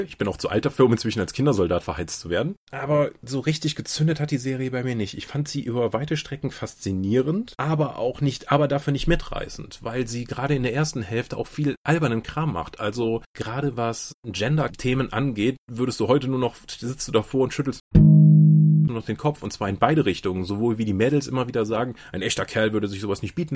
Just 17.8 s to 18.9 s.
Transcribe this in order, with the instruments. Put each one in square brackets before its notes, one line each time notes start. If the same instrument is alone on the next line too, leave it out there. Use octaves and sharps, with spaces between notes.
[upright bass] D#3 G#3